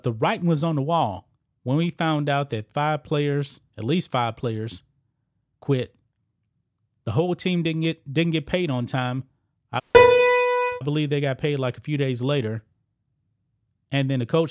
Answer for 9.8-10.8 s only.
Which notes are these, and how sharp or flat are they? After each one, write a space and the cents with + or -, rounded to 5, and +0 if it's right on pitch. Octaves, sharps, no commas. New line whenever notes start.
B4 -5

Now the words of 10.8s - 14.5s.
believe they got paid like a few days later. And then the coach